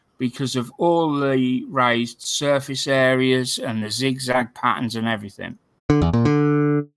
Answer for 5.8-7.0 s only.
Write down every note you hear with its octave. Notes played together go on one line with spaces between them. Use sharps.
D3
E2
A#2
D3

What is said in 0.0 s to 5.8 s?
because of all the raised surface areas and the zigzag patterns and everything.